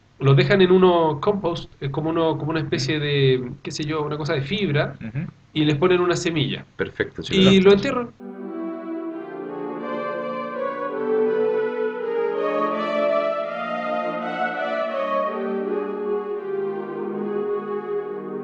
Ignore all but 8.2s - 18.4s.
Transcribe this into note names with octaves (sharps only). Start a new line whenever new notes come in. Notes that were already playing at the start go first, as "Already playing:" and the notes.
Already playing: G3 B3
E4 F#4
D3 F3 A#3 D4 F4 G4
F#4 G#4
C5 D5
C5 D5
D3 F#3 B3 B4 C#5
G4 A4
A4 B4
F3 A3 D4 G#4 A#4
C#5 D#5
D5 E5
D5 E5
F3 A#3 D4 D#5 F5
E5 F#5
D5 E5
G3 A#3 D4 C#5 D#5
G4 A4
F#4 G#4
F#4 G#4
D#3 G#3 B3 F4 G4
F#4 G#4
F#4 G#4
D#3 G3 B3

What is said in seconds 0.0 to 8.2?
Los dejan en unos compost, es como, uno, como una especie de, qué sé yo, una cosa de fibra, y les ponen una semilla. Perfecto. sí, Y lo- lo entierran.